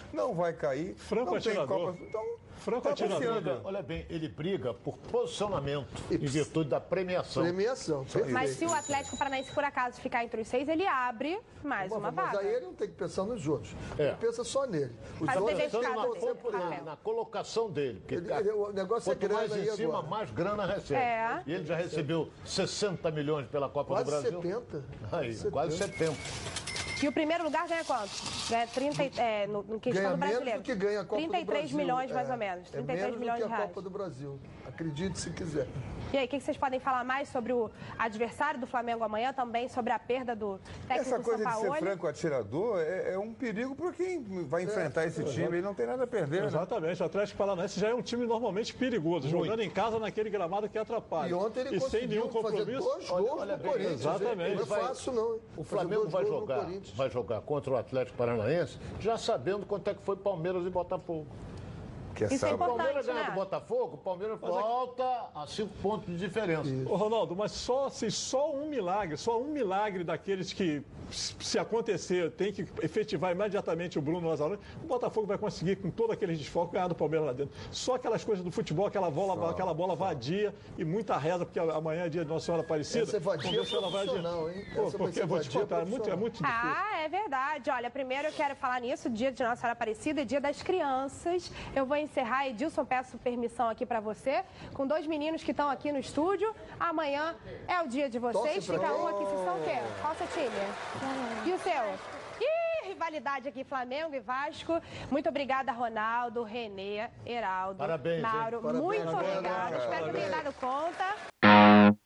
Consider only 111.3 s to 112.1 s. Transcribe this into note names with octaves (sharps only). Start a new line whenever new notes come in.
G#2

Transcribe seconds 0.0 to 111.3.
Não vai cair. Franco não tem atirador. Copa. Então, Franco tá atirador. Briga, olha bem, ele briga por posicionamento em virtude da premiação. Premiação. perfeito. Mas se o Atlético Paranaense, por acaso, ficar entre os seis, ele abre mais uma Mas vaga. aí ele não tem que pensar nos outros. É. Ele pensa só nele. Os Mas outros ele têm que papel. na colocação dele. Porque Ele- ele- o negócio é quanto grana mais aí em cima, agora. mais grana recebe. É. E ele já recebeu 60 milhões pela Copa Quase do Brasil. 70. Aí, 70. quase 70. E o primeiro lugar ganha quanto? Ganha 30, e- é, no, no questão Ganha do menos brasileiro. do que ganha a Copa 33 do Brasil. milhões, mais É, ou menos. É 33 menos milhões do de que a reais. Copa do Brasil. Acredite se quiser. E aí, o que que vocês podem falar mais sobre o adversário do Flamengo amanhã, também sobre a perda do técnico Essa coisa de ser franco atirador é, é um perigo para quem vai enfrentar esse time. Ele não tem nada a perder. né? Exatamente, o Atlético Paranaense já é um time normalmente perigoso, jogando em casa naquele gramado que atrapalha. E ontem ele e sem conseguiu nenhum fazer compromisso. dois gols olha no bem, Corinthians. exatamente. Não é fácil, não. O Fazer Flamengo vai jogar, Corinthians. Vai jogar contra o Atlético Paranaense, já sabendo quanto é que foi Palmeiras e Botafogo. Que é Isso é sábado. O Palmeiras Importante, ganha né? do Botafogo, o Palmeiras volta a cinco pontos de diferença. Ô, Ronaldo, mas só, assim, só um milagre, só um milagre daqueles que, se acontecer, tem que efetivar imediatamente o Bruno Lazarone, o Botafogo vai conseguir, com todo aquele desfoque, ganhar do Palmeiras lá dentro. Só aquelas coisas do futebol, aquela bola, aquela bola vadia e muita reza, porque amanhã é dia de Nossa Senhora Aparecida. Essa é vadia se ela vai profissional, adiante. hein? Pô, porque eu vou te contar, é muito, é muito difícil. Ah, é verdade. Olha, primeiro eu quero falar nisso, dia de Nossa Senhora Aparecida e dia das crianças. Eu vou encerrar, Edilson, peço permissão aqui pra você, com dois meninos que estão aqui no estúdio. Amanhã é o dia de vocês. Fica um aqui, vocês são o quê? Qual o seu time? E o seu? Ih, rivalidade aqui, Flamengo e Vasco. Muito obrigada, Ronaldo, Renê, Heraldo, Parabéns? Mauro. Parabéns, muito obrigada. Espero que tenha dado conta.